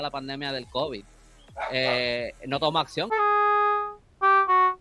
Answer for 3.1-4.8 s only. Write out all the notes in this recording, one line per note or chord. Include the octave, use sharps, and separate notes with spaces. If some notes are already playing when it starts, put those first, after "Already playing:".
A4
G#4
G4
F#4